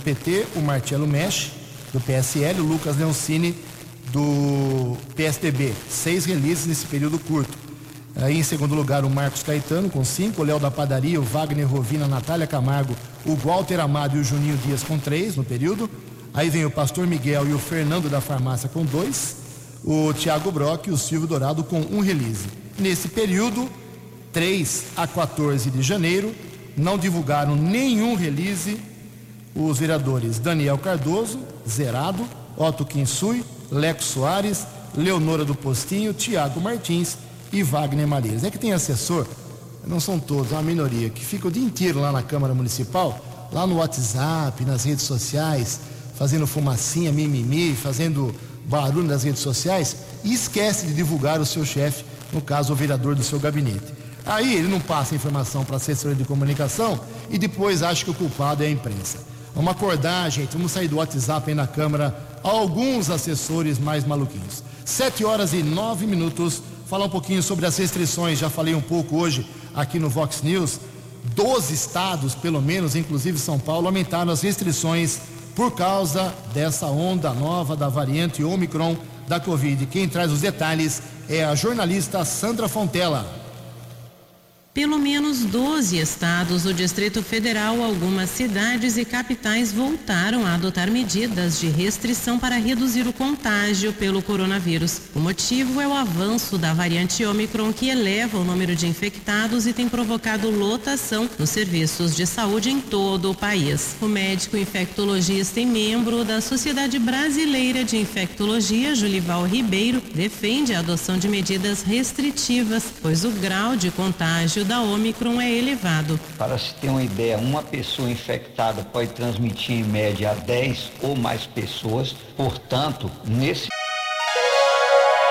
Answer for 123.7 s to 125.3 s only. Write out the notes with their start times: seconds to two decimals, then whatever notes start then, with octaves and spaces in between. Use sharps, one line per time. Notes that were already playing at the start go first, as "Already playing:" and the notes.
Already playing: D#5 F#5
124.19 F#5 A#5
124.27 F5 G#5
124.35 B4 D#5
124.44 C#5 F5
124.52 D#5 F#5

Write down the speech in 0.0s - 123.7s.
PT, o Marcelo Mesh, do PSL, o Lucas Leoncini, do PSDB. Seis releases nesse período curto. Aí, em segundo lugar, o Marcos Caetano, com cinco, o Léo da Padaria, o Wagner Rovina, a Natália Camargo, o Walter Amado e o Juninho Dias com três no período. Aí vem o Pastor Miguel e o Fernando da Farmácia com dois. O Thiago Brock e o Silvio Dourado com um release. Nesse período, 3 a 14 de janeiro, não divulgaram nenhum release os vereadores Daniel Cardoso, zerado, Otto Kinsui, Leco Soares, Leonora do Postinho, Tiago Martins e Wagner Malheiros. É que tem assessor, não são todos, é uma minoria, que fica o dia inteiro lá na Câmara Municipal, lá no WhatsApp, nas redes sociais, fazendo fumacinha, mimimi, fazendo barulho nas redes sociais e esquece de divulgar o seu chefe, no caso o vereador do seu gabinete. Aí ele não passa a informação para a assessoria de comunicação e depois acha que o culpado é a imprensa. Vamos acordar, gente, vamos sair do WhatsApp aí na Câmara, alguns assessores mais maluquinhos. Sete horas e nove minutos, falar um pouquinho sobre as restrições, já falei um pouco hoje aqui no Vox News. Doze estados, pelo menos, inclusive São Paulo, aumentaram as restrições por causa dessa onda nova da variante Omicron da Covid. Quem traz os detalhes é a jornalista Sandra Fontela. Pelo menos 12 estados do Distrito Federal, algumas cidades e capitais voltaram a adotar medidas de restrição para reduzir o contágio pelo coronavírus. O motivo é o avanço da variante Omicron, que eleva o número de infectados e tem provocado lotação nos serviços de saúde em todo o país. O médico infectologista e membro da Sociedade Brasileira de Infectologia, Julival Ribeiro, defende a adoção de medidas restritivas, pois o grau de contágio da Omicron é elevado. Para se ter uma ideia, uma pessoa infectada pode transmitir em média a 10 ou mais pessoas. Portanto, nesse